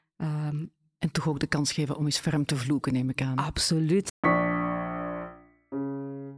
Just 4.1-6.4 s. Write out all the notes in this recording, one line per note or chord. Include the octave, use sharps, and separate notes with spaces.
A#1 D4 C#6 B6
C#3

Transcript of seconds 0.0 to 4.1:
Ehm, en toch ook de kans geven om eens ferm te vloeken, neem ik aan. Absoluut.